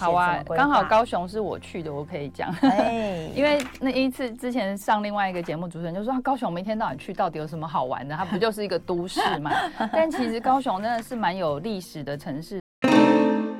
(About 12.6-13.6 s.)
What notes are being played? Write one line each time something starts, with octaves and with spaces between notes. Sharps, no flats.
A3 C4 D4 D#4